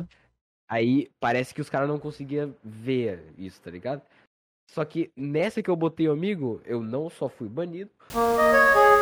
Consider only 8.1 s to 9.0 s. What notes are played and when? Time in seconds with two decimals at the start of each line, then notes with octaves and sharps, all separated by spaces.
8.14 A#3
8.38 D#5
8.53 C#5
8.75 G#4